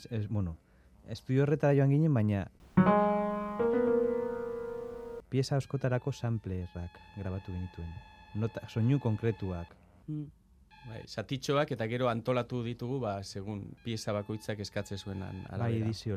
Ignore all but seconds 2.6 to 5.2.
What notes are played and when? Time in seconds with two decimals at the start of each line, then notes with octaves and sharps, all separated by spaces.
2.77 F#3
2.86 G#3
3.59 A#3
3.73 B3
3.87 A#3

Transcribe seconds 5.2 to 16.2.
pieza askotarako samplerrak grabatu genituen. Nota, soinu konkretuak. Mm. bai, satitxoak eta gero antolatu ditugu ba, segun pieza bakoitzak eskatze zuenan Bai, edizio